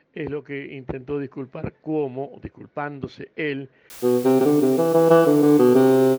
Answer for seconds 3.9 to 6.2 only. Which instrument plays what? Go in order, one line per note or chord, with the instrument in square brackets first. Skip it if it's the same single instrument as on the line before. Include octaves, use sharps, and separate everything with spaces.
[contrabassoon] B2
C3
C3
D3
C3
E3
E3
E3
D3
D3
B2
C3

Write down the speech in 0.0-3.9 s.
es lo que intentó disculpar como, disculpándose él,